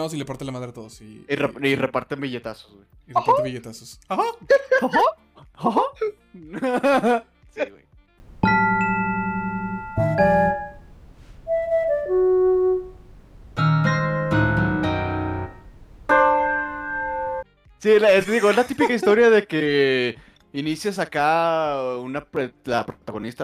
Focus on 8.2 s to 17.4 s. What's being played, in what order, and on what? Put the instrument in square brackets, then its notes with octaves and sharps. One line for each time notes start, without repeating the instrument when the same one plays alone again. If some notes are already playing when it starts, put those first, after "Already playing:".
[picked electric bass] A2 F#3 G3 [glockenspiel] A5 F6 B6
[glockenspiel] E7
[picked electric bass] A2 D#3 [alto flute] E5
[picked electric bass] D#1 F3 G3 [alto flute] D5 [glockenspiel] G#5 G#6
[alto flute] E5
E5
D5
F#4
[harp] A#2 D#3 C#4 D#5 E6 F6
G#3 C5 C6 A#6
C#2 A2 D#4 F#6
B1
F#2 D#5 G5
[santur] D4 C5